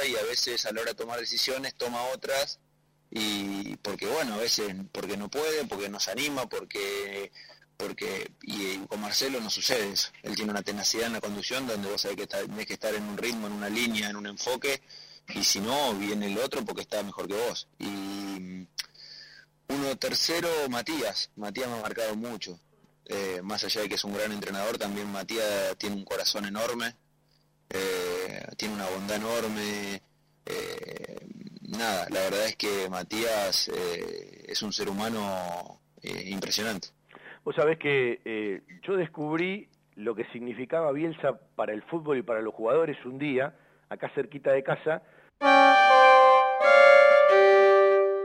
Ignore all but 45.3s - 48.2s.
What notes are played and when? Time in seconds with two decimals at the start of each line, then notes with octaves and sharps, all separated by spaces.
45.42 C#4 D5 G5
45.90 C5
46.61 C#5 D5 F5
47.29 G4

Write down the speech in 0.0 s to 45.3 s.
y a veces a la hora de tomar decisiones toma otras y porque bueno, a veces porque no puede, porque nos anima, porque porque y con Marcelo no sucede eso. Él tiene una tenacidad en la conducción donde vos sabés que tenés que estar en un ritmo, en una línea, en un enfoque y si no viene el otro porque está mejor que vos. Y uno tercero, Matías. Matías me ha marcado mucho. Eh, más allá de que es un gran entrenador, también Matías tiene un corazón enorme, eh, tiene una bondad enorme, eh, nada, la verdad es que Matías eh, es un ser humano eh, impresionante. Vos sabés que yo descubrí lo que significaba Bielsa para el fútbol y para los jugadores un día, acá cerquita de casa,